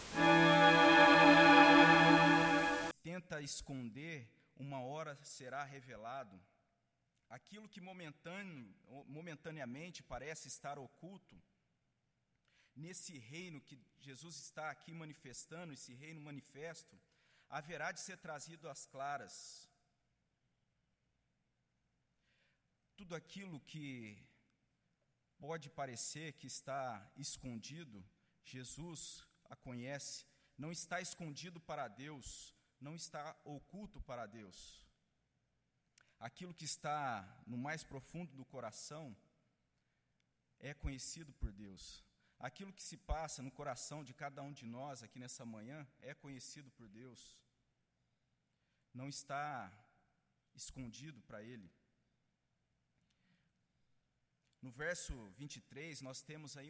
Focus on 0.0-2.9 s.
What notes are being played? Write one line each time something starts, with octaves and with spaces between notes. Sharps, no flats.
E3 D4 G#5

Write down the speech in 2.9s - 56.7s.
tenta esconder, uma hora será revelado aquilo que momentaneamente parece estar oculto, nesse reino que Jesus está aqui manifestando, esse reino manifesto, haverá de ser trazido às claras. Tudo aquilo que pode parecer que está escondido, Jesus a conhece, não está escondido para Deus, não está oculto para Deus aquilo que está no mais profundo do coração é conhecido por Deus. Aquilo que se passa no coração de cada um de nós aqui nessa manhã é conhecido por Deus. Não está escondido para Ele. No verso 23, nós temos aí